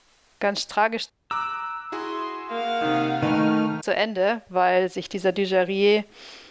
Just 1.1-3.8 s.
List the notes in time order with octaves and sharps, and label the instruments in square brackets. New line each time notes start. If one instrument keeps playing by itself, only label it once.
[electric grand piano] A#5 D6 F#6 [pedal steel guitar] E6
[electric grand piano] E4 F#4 G#4 [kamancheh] C6
[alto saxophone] A#3 [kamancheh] F5 F#5
[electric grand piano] C3 A#3 [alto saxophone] D#3
[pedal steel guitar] D#3 A3 [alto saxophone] D#4 [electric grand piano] B4 G5 C#6 [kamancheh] F6